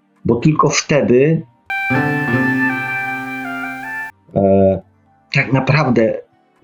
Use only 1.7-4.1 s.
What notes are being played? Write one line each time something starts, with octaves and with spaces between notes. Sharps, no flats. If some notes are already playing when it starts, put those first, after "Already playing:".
Already playing: G5
C3
D3 A5
A#2
C3
G5
G5
G5
G5
F5
G5
A5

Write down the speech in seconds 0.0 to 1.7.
bo tylko wtedy